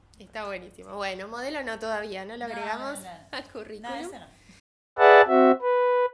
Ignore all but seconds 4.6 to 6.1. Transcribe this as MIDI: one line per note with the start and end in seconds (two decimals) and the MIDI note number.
4.99 5.21 68
4.99 5.21 71
4.99 5.21 74
4.99 5.21 76
4.99 5.21 78
4.99 5.21 81
5.28 5.52 60
5.28 5.52 66
5.28 5.52 76
5.62 6.05 71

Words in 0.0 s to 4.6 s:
Está buenísimo. Bueno, modelo no todavía, no lo agregamos al currículum. No, eso no.